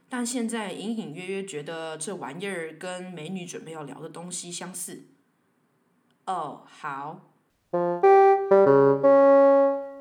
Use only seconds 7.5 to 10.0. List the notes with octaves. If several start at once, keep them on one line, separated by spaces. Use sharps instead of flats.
F3
G4
G3
C#3
C#4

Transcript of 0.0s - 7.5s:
但现在隐隐约约觉得这玩意儿跟美女准备要聊的东西相似。哦，好。